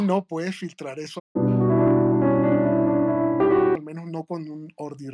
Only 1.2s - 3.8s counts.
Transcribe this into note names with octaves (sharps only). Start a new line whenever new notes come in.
B2 G3 B3 D4
F#4
E4
D4
D4
C#4
D4
E4
D4
E4
G4
F#4